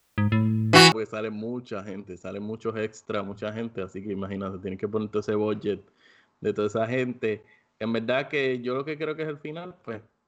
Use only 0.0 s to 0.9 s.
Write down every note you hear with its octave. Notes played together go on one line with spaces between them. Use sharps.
G#2
A2
E3 F#4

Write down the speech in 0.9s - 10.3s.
Porque sale mucha gente. Sale muchos extras, mucha gente. Así que imagínate, tienes que poner todo ese budget de toda esa gente. En verdad que yo lo que creo que es el final, pues,